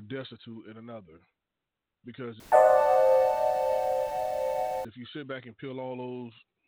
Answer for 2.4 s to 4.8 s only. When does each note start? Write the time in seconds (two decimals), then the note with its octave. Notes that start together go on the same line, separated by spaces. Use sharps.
2.52 C5 D5 D#5 F#5 A5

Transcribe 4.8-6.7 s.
if you sit back and peel all those